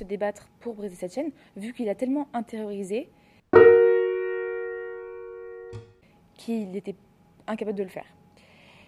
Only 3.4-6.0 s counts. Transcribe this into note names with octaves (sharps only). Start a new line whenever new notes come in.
F#4 A#4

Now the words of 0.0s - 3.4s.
se débattre pour briser cette chaîne, vu qu'il a tellement intériorisé